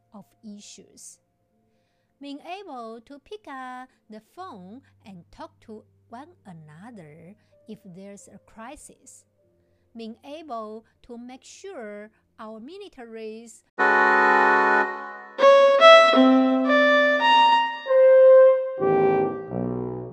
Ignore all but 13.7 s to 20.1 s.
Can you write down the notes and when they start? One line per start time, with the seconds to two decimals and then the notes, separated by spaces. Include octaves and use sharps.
13.79 G#3 C#4 F#4 A4 B4 D#5
15.39 C#5
15.81 E5
16.15 C4
16.66 D5
17.21 A#5
17.87 C5
18.79 A1 E2 D#3 G4
19.48 B1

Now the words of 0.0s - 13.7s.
of issues. Being able to pick up the phone and talk to one another if there's a crisis. Being able to make sure our militaries